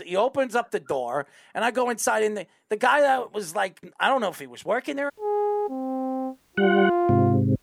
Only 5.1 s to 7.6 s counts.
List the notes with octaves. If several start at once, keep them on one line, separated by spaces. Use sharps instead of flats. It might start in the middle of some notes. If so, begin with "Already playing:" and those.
G#4
C4
G3 F4 F#5
G#2 C3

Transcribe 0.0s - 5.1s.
He opens up the door, and I go inside. And the, the guy that was like, I don't know if he was working there